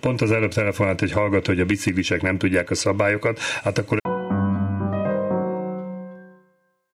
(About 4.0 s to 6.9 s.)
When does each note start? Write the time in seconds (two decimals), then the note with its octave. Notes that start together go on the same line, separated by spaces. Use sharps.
4.05 F#3 B4
4.30 G2
4.56 G2
4.80 G3
4.93 D#5
5.05 D#3 C5
5.30 F#3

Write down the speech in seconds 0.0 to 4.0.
Pont az előbb telefonált egy hallgató, hogy a biciklisek nem tudják a szabályokat, hát akkor